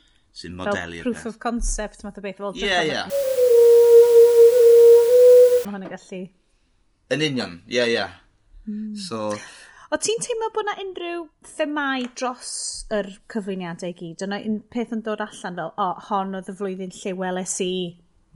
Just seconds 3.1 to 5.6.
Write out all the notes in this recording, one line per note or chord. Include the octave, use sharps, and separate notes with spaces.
C#5
C5
B4
A#4
B4
A#4
B4
B4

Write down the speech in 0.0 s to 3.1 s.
sy modelu'r peth. Fel proof of concept math o beth fel yeah, yeah.